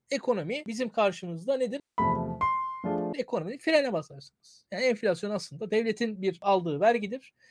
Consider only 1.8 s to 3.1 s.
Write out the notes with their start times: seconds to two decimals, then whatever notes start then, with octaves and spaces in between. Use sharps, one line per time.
1.98 E2 C3 F3 A3 B5
2.41 C6
2.84 F3 A3 D4 F4 G#4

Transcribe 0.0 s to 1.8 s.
Ekonomi bizim karşımızda nedir?